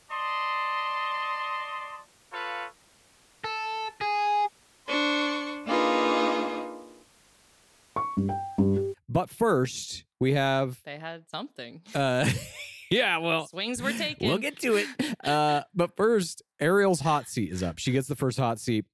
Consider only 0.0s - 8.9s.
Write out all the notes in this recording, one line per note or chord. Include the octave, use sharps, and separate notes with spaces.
D5 D#5 A5 C6
F4 A4 B4 C#5 F5
A4
G#4
D4 C5 C#6
A#3 D4 D#4 F4 G#4 B4
C#6
G2
G5
G2
G4